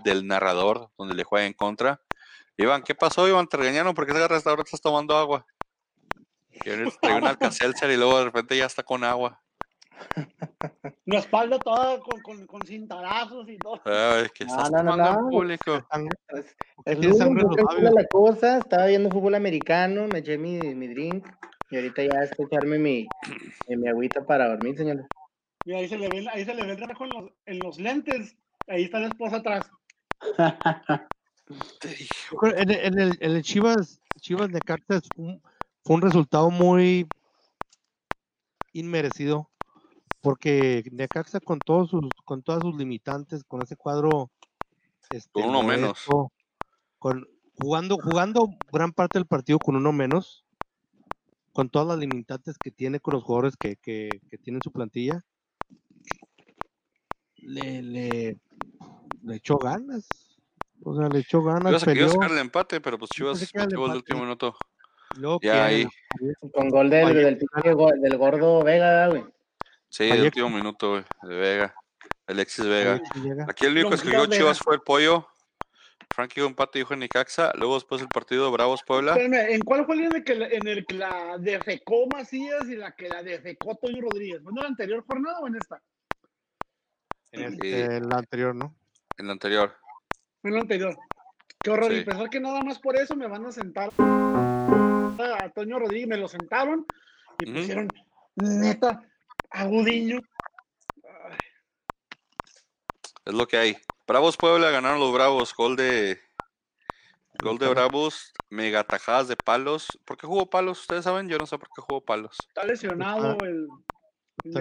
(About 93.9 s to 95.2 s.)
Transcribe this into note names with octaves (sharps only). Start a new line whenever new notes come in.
G#3 C4
B2
G#3 C4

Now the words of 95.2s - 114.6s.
a, a Toño Rodríguez. Me lo sentaron y pusieron, neta, a Gudiño. Ay, Es lo que hay. Bravos Puebla ganaron los Bravos. Gol de. Gol de Bravos. Mega tajadas de palos. ¿Por qué jugó palos? ¿Ustedes saben? Yo no sé por qué jugó palos. Está lesionado el. Está